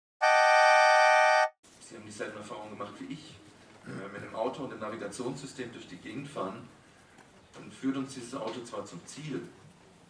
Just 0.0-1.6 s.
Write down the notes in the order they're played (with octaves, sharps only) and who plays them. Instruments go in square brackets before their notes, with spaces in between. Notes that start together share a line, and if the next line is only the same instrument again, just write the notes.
[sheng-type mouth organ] D#5 F#5 G5 A5 D6